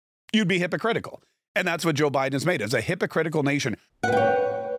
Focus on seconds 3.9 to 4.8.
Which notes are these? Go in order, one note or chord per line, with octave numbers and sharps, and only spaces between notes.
B4 C#5 F#5 G5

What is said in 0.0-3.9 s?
You'd be hypocritical. And that's what Joe Biden has made as a hypocritical nation.